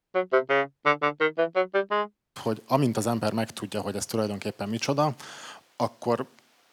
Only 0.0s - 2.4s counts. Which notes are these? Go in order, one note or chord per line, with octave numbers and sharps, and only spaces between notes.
F#3
C3
C#3
D3
D3
D#3
E3
F#3
G3
G#3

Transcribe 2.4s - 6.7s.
hogy amint az ember megtudja, hogy ez tulajdonképpen micsoda, akkor